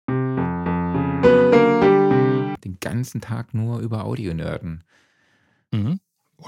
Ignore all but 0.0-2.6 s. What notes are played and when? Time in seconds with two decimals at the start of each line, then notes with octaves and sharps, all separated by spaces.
0.08 C3
0.37 F2
0.66 F2
0.94 C#3
1.23 F#3 B3 B4
1.52 D3 A#3 A#4
1.82 D3 G3 G4
2.11 C3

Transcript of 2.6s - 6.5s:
den ganzen Tag nur über Audio nerden. Mhm. Und